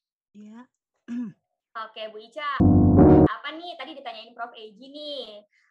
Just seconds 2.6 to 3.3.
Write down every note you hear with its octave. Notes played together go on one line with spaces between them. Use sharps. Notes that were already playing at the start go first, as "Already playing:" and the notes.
Already playing: G1 F2 D3
D#2 D3 F#3 A#3 D#4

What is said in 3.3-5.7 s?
Apa nih? Tadi ditanyain Prof. Egi nih.